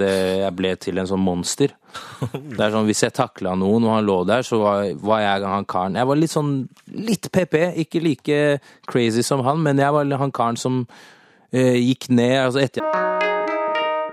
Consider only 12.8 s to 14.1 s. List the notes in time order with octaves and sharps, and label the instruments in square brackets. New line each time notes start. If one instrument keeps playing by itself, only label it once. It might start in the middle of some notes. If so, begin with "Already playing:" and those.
Already playing: [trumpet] D#4
[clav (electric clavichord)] F#3
G#4
[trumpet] D#4 [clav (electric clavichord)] E4
[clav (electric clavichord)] A#4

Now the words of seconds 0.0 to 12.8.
det, jeg ble til en sånn monster. Det er sånn, Hvis jeg takla noen og han lå der, så var, var jeg han karen. Jeg var litt sånn litt PP, ikke like crazy som han, men jeg var han karen som eh, gikk ned, altså etter